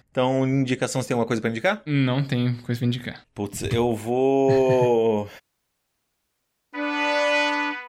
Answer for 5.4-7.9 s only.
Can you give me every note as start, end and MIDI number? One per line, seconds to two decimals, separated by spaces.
6.75 7.85 59
6.75 7.70 62
6.75 7.85 71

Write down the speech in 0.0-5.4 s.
Então, indicação, você tem alguma coisa para indicar? Não tem coisa para indicar. Putz, eu vou.